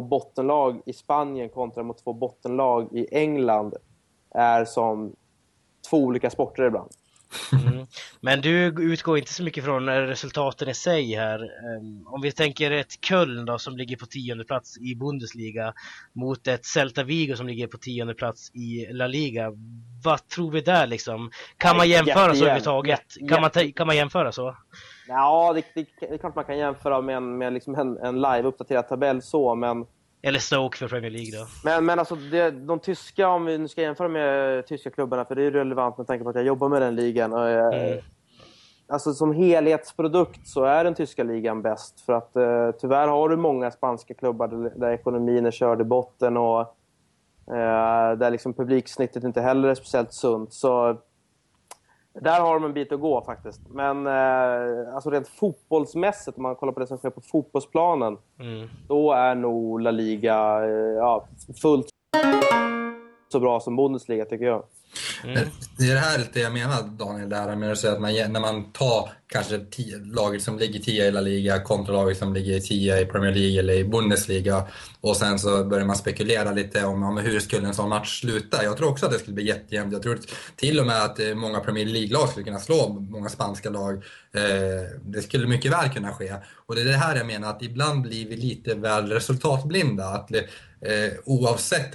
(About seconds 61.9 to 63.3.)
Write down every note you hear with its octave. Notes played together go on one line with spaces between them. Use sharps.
D#4
C#4
G#4
C#5
A#3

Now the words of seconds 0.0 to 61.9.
bottenlag i Spanien kontra mot två bottenlag i England är som två olika sporter ibland. Mm. Men du utgår inte så mycket från resultaten i sig här. Ehm, om vi tänker ett Köln då som ligger på tionde plats i Bundesliga mot ett Celta Vigo som ligger på tionde plats i La Liga. Vad tror vi där liksom? Kan man jämföra så överhuvudtaget? Kan man, kan man jämföra så? Ja, det, det, det är klart man kan jämföra med en, med liksom en, en live-uppdaterad tabell så, men... Eller Stoke för Premier League då. Men, men alltså, det, de tyska, om vi nu ska jämföra med tyska klubbarna, för det är relevant med tanke på att jag jobbar med den ligan. Och, eh, mm. Alltså som helhetsprodukt så är den tyska ligan bäst. För att eh, tyvärr har du många spanska klubbar där, där ekonomin är körd i botten och eh, där liksom publiksnittet inte heller är speciellt sunt. Så där har de en bit att gå faktiskt. Men eh, alltså rent fotbollsmässigt, om man kollar på det som sker på fotbollsplanen, mm. då är nog La Liga eh, ja, fullt